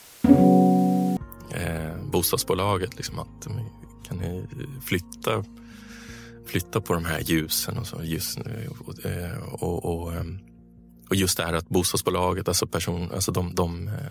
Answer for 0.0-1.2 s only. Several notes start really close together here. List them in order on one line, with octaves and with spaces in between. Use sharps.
B3 C#4 C#3 F#3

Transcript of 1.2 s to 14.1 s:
eh, bostadsbolaget liksom att kan ni flytta, flytta på de här ljusen och så. Just, nu? Eh, och, och, eh, och, just det här att bostadsbolaget, alltså, person, alltså de, de eh,